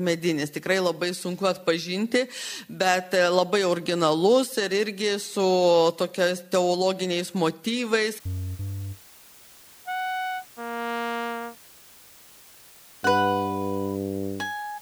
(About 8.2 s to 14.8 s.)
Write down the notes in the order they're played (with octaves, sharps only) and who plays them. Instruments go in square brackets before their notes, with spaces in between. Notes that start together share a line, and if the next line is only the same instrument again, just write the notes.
[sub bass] F#2
G2
[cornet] F#5
A#3
[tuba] G2 [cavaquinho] B4 F#5
[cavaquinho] G#5